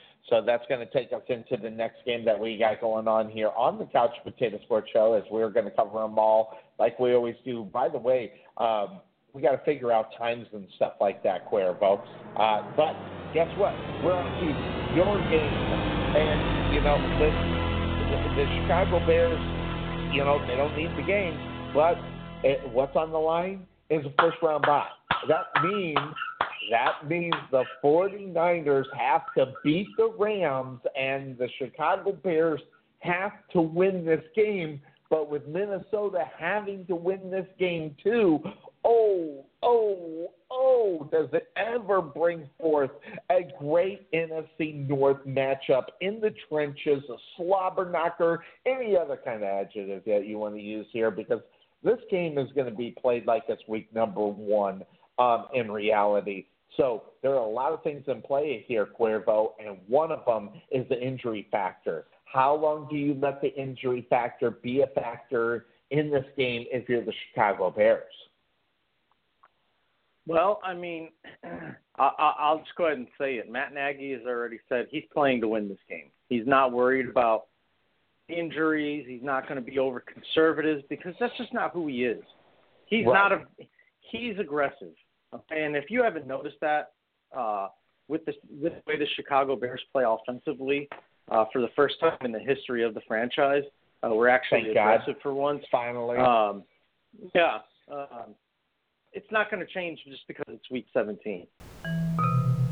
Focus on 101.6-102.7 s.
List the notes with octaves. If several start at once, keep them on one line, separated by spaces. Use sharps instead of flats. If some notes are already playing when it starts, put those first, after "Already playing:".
E3
B2
C3